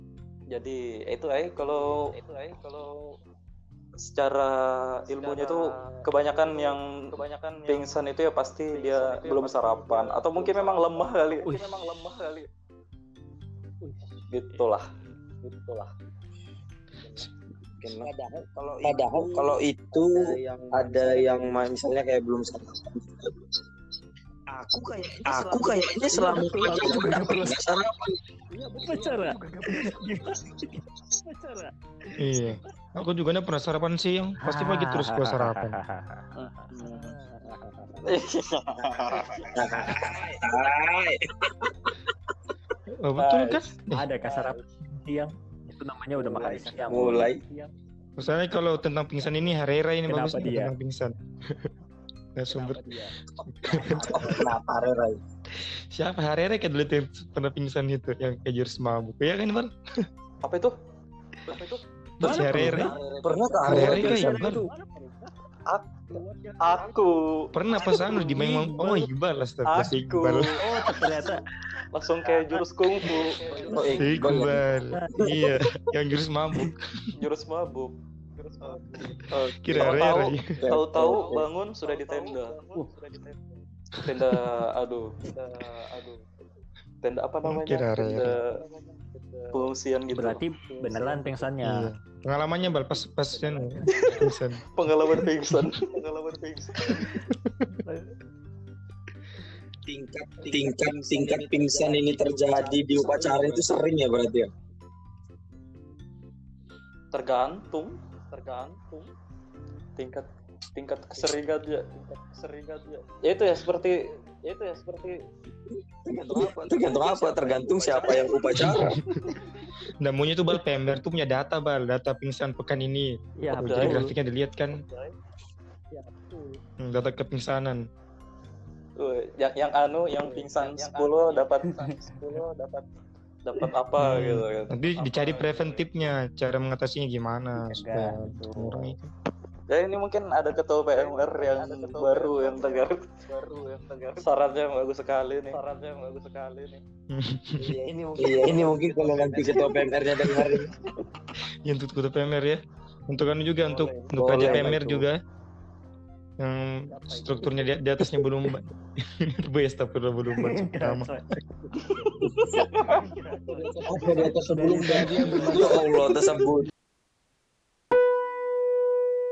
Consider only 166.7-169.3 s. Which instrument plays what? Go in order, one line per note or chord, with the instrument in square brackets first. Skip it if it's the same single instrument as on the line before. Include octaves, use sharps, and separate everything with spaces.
[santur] B4